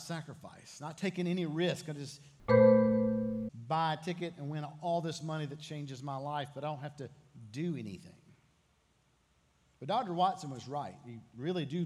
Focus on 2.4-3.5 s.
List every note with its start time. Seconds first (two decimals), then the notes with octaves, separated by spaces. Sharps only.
2.48 A#2 A3 B4 C5 B5 G6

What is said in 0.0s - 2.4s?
sacrifice, not taking any risk. I just